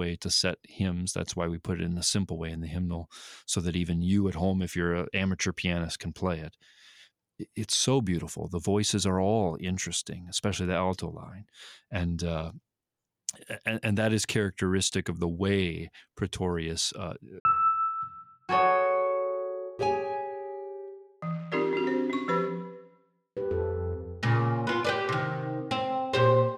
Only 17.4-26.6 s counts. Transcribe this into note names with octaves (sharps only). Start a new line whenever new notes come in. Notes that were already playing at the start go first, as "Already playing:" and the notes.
E6
F#4 G#4 A4 C#5
G4 G#4 C#5 F5 G#5
E3
C4 D#4 F4 G4 A#4 D5
C4 D4 F#4
D4 C5
C#4 C#6
F3 G4 B4 C5 B5
G4 B4
F2 A4
A#2 C#3
B3 F4
G4 B4 D5
C3 D#3
C4
A#2 G4 C5